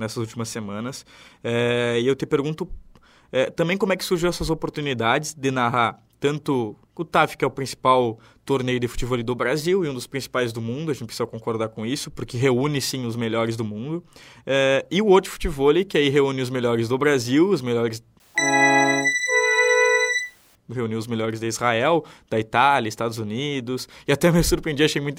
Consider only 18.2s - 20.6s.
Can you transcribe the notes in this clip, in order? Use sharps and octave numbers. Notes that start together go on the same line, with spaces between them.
C#3 E4 G#5 B6
A4 B4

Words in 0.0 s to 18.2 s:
nessas últimas semanas. É, e eu te pergunto é, também como é que surgiu essas oportunidades de narrar tanto o TAF, que é o principal torneio de futebol do Brasil e um dos principais do mundo, a gente precisa concordar com isso, porque reúne sim os melhores do mundo, é, e o World Futebol, que aí reúne os melhores do Brasil, os melhores